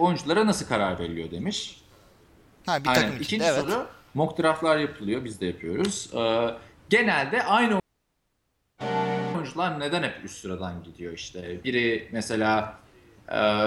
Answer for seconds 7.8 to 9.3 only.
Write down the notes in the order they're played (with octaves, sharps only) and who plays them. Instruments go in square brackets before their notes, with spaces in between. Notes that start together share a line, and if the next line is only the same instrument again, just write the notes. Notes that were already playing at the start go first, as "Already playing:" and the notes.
[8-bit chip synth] C3 G#3 A3 [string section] F#3 D4 [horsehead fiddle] A#4 F#5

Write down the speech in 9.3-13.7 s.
oyuncular neden hep üst sıradan gidiyor işte. Biri mesela